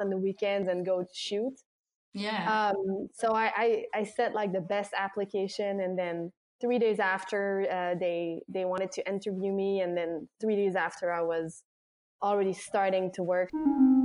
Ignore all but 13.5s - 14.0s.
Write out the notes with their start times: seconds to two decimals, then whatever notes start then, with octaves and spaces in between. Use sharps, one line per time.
13.53 D#4
13.65 C#4
13.78 C4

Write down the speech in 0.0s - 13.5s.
on the weekends and go shoot. Yeah. Um, so I, I I set like the best application, and then three days after uh, they they wanted to interview me, and then three days after I was already starting to work.